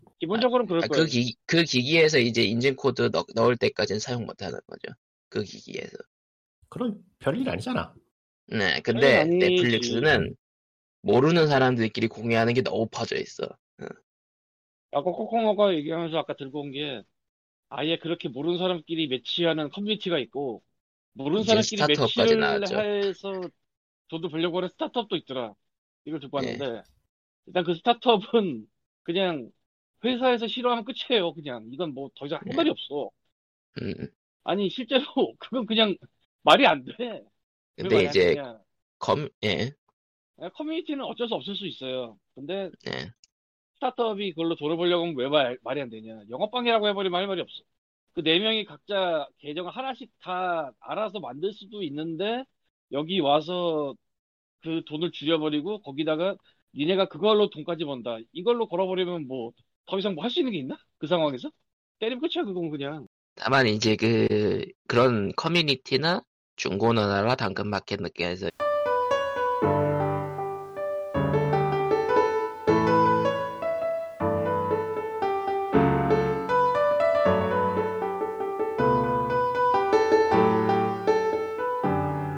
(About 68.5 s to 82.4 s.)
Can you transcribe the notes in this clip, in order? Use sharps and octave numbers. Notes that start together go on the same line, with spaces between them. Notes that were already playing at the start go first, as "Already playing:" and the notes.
D5
B4
C#5
B4
G2 D3 G3 A4
G4
G4
D5
D2 C#3 G3 C#5
A4
G4
G4
A4
B4
A4
A2 E3 A3 A4
B4
B4
C#5
E5
E5
G2 E3 A3 D5
B4
A4
A4
G4
G4
C#2 C#3 F#3 A3 A4
A4
B4
D5
D5
E5
D5
G2 F#3 A3 C#5
C#5
B4
A4
G4
A4
G4
A4
C#2 B2 A3 B4
B4
B4
B4
G4
A4
A4
A2 F#3 A3 G4
G4
A4
A4
B4
F#2 D3 F#3 G4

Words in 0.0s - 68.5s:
기본적으로는 그럴 아, 거예요. 그, 기, 그 기기에서 이제 인증 코드 넣, 넣을 때까지는 사용 못 하는 거죠. 그 기기에서. 그럼 별일 아니잖아. 네, 근데. 넷플릭스는 모르는 사람들끼리 공유하는 게 너무 퍼져 있어. 아까 코코모가 얘기하면서 아까 들고 온게 아예 그렇게 모르는 사람끼리 매치하는 커뮤니티가 있고 모르는 사람끼리 스타트업까지 매치를 나왔죠. 해서 돈도 벌려고 하는 스타트업도 있더라. 이걸 듣고 네. 왔는데 일단 그 스타트업은 그냥 회사에서 싫어하면 끝이에요. 그냥 이건 뭐더 이상 할 네. 말이 없어. 음, 아니 실제로 그건 그냥 말이 안 돼. 왜 근데 이제. 검, 예, 커뮤니티는 어쩔 수 없을 수 있어요. 근데 예. 스타트업이 그걸로 돈을 벌려고 하면 왜 말, 말이 안 되냐. 영업방해라고 해버리면 할 말이 없어. 그네 명이 각자 계정을 하나씩 다 알아서 만들 수도 있는데, 여기 와서 그 돈을 줄여버리고, 거기다가 니네가 그걸로 돈까지 번다. 이걸로 걸어버리면 뭐, 더 이상 뭐할수 있는 게 있나? 그 상황에서? 때리면 끝이야, 그건 그냥. 다만 이제 그, 그런 커뮤니티나 중고나라나 당근마켓 느낌에서